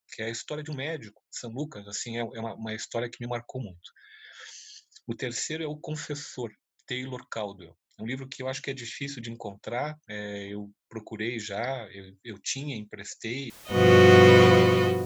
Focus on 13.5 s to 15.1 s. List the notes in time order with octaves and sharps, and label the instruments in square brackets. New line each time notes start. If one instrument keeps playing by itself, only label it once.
[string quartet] G2 B2 F3 F#4 B4 D#5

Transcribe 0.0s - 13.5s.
que é a história de um médico, São Lucas, assim, é, é uma, uma história que me marcou muito. O terceiro é O Confessor, Taylor Caldwell. Um livro que eu acho que é difícil de encontrar, é, eu procurei já, eu, eu tinha, emprestei